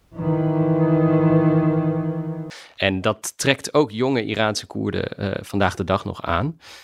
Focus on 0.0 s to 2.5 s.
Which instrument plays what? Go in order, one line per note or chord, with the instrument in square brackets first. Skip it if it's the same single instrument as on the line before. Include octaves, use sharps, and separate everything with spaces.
[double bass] D#3 E3